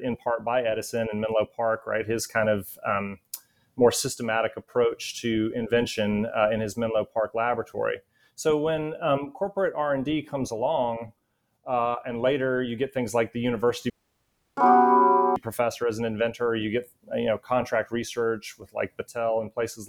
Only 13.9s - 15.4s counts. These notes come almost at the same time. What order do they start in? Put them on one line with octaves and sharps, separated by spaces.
C#4 B3 F#3 G4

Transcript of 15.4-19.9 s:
professor as an inventor, you get you know contract research with like Battelle and places